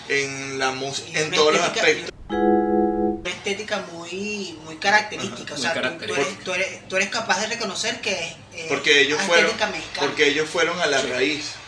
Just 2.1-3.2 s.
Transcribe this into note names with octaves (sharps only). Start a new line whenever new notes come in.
G#3 E4 F4 G#4 B4 F#5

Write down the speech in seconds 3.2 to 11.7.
Una estética muy, muy característica. Ajá, o muy sea, tú- eres, tú eres- tú eres capaz de reconocer que es eh, Porque ellos fueron, estética mexicana. porque ellos fueron a la raíz,